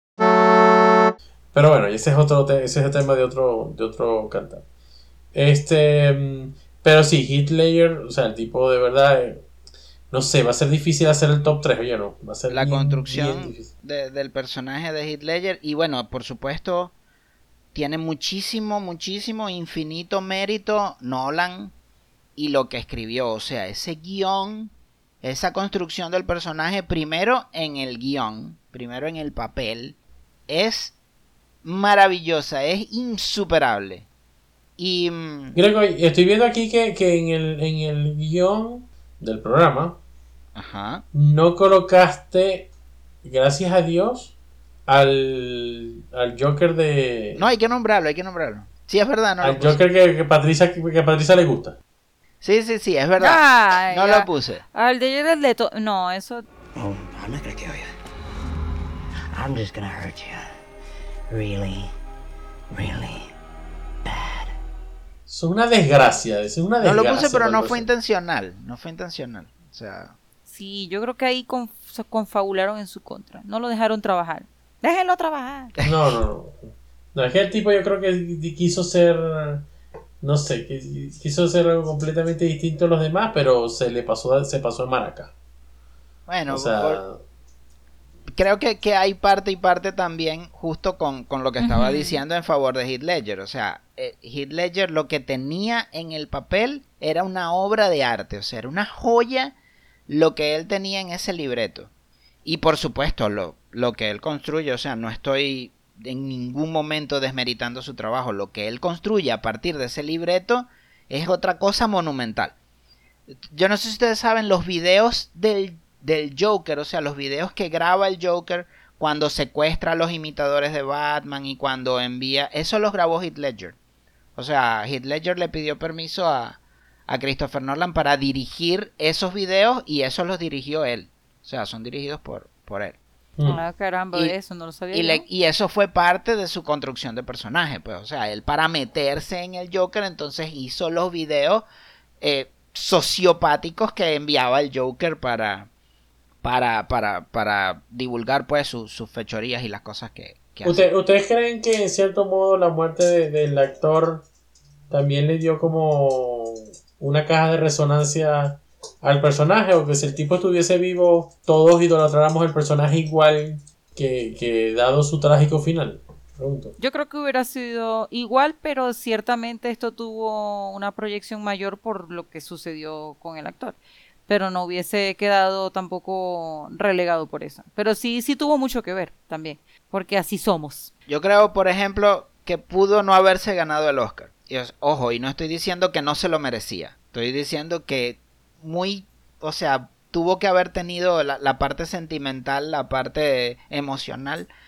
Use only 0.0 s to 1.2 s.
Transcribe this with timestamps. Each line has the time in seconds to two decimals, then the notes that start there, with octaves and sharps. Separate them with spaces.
0.20 F#3 A3 A4